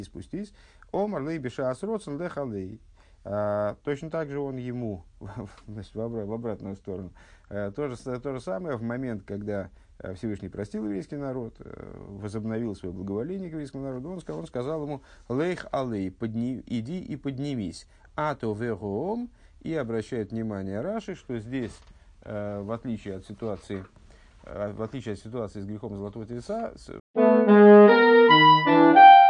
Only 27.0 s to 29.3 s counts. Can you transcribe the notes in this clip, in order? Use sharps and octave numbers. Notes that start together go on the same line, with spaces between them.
A3 B3
G#3
B3 A#4
D#3 B5
E3 D4
F5 G5